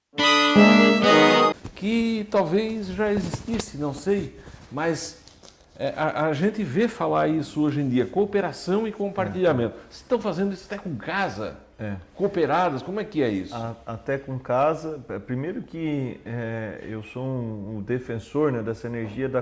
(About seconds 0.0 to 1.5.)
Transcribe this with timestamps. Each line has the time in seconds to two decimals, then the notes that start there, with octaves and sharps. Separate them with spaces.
0.19 D3 D4 B5 D#6
0.56 G#3 A#3 G#4 E5
1.03 D#3 F#3 B3 G#4 D#5 D#6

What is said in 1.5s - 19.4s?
que talvez já existisse, não sei, mas é, a, a, gente vê falar isso hoje em dia, cooperação e compartilhamento. É. Vocês estão fazendo isso até com casa? É. Cooperadas, como é que é isso? A, até com casa, é, primeiro que é, eu sou um, um defensor né, dessa energia da